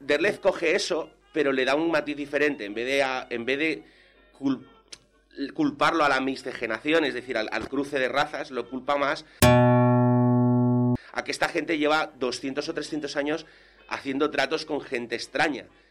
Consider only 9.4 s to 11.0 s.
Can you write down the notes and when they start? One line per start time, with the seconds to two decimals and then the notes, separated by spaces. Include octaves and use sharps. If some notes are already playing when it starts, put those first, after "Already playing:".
9.42 B2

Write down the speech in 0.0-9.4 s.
Derleth coge eso, pero le da un matiz diferente. En vez de, en vez de culparlo a la miscigenación, es decir, al, cruce de razas, lo culpa más